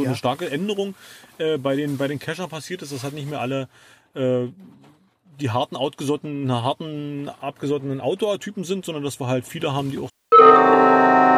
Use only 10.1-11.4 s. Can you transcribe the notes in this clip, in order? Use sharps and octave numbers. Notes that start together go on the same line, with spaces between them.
A#4
C3 D#3 F#3 C4 F#4 A4
G4
D#4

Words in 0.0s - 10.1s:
ja. eine starke Änderung äh, bei den bei den Cachern passiert ist. Das hat nicht mehr alle äh, die harten outgesottenen, harten abgesottenen Outdoor-Typen sind, sondern dass wir halt viele haben, die auch